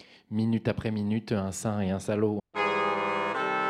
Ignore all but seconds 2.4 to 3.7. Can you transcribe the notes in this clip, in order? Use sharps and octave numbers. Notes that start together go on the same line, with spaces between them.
G#2 E3 G3 G#4
G#4
C3 D#3 G3 A4